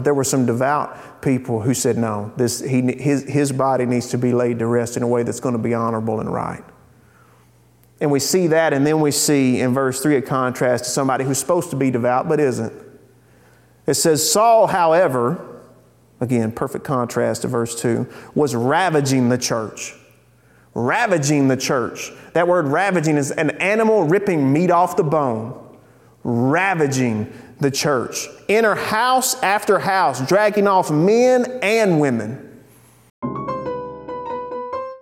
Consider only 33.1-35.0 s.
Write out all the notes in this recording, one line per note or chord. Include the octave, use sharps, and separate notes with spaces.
C#2 C3 D#3 G3 C6
C#6
C5 C6
B4 B5
B4 B5
A#5
B4 B5
B4 B5
C5 C6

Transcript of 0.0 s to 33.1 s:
But there were some devout people who said, no, this, he, his, his body needs to be laid to rest in a way that's going to be honorable and right. And we see that, and then we see in verse 3 a contrast to somebody who's supposed to be devout but isn't. It says, Saul, however, again, perfect contrast to verse 2, was ravaging the church. Ravaging the church. That word ravaging is an animal ripping meat off the bone. Ravaging the church. Enter house after house, dragging off men and women.